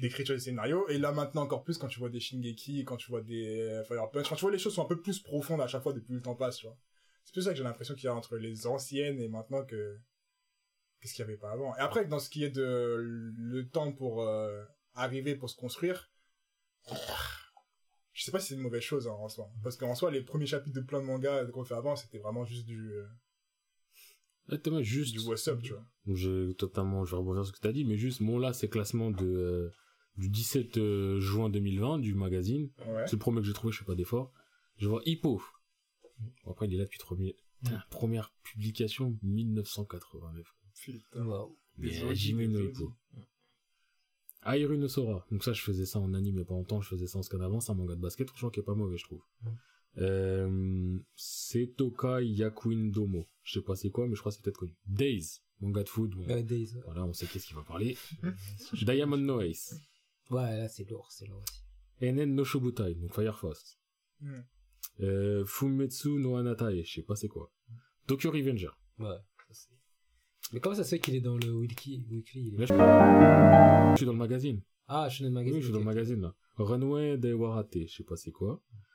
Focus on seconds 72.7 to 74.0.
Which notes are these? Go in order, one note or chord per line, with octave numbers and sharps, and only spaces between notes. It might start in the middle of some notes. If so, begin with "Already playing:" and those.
Already playing: G2 C#5
A#3 D#5
G2 G5
D#3 E5
G2
G5
A#3